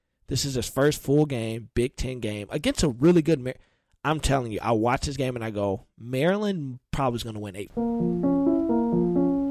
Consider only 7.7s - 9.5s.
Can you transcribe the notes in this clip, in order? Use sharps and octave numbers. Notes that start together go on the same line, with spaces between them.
A#3
F3
C#4
E4
A#3
F3
C#4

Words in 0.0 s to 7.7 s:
This is his first full game, Big Ten game against a really good. Mar- I'm telling you, I watch this game and I go, Maryland probably is going to win eight